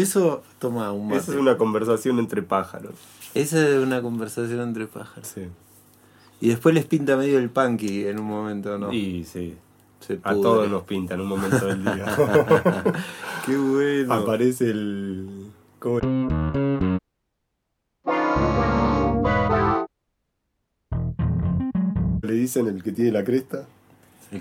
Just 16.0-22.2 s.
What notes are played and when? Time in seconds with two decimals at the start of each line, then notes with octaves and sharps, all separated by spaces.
16.03 C3
16.30 D#2
16.54 C#3
16.81 F#2
18.07 D3 F3 C#4 D#4 F4 B4
18.36 C#2 A2
18.55 G2 A#3
19.24 E1 G#2 B4 C#5 D#5 F5 B5
19.49 F3 E4 G4 A4 F#5 D#6
20.91 E1
21.19 D#1 E2 A#2 F3
21.42 F#1 F2 F3
21.60 C4
21.75 F#3 G#3
21.95 D#1 C2 G2 F3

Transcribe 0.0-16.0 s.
eso, toma un mate. Esa es una conversación entre pájaros. Esa es una conversación entre pájaros. Sí. Y después les pinta medio el punky en un momento, ¿no? Sí. Se A pudre. todos nos pinta en un momento del día. Qué bueno. Aparece el. ¿Cómo